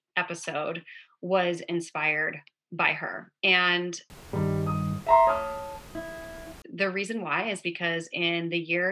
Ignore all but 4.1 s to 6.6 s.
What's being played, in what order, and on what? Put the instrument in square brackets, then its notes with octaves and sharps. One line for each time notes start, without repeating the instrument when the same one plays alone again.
[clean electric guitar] G2 D#3 [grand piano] G3
[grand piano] D#6
E5 A#5 C6
[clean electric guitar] C#5 A5 [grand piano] D#6 F6
[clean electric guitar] E4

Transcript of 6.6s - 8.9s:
the reason why is because in the year